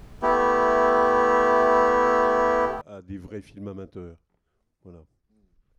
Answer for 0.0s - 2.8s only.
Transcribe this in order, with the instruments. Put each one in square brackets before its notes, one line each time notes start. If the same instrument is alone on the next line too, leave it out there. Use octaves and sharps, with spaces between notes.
[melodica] A3 B3 E4 G4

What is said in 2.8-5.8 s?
à des vrais films amateurs. Voilà.